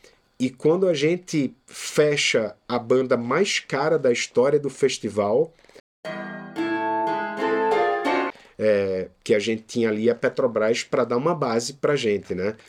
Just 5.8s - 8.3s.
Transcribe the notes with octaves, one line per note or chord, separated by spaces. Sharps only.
E2 G3 D#5
A2 E4
G#3 E4
G#3 C4 E4 A4
F4 G#4 A#4 D5 F5 G5
C#4 D4 F4 F#4 C5 D#5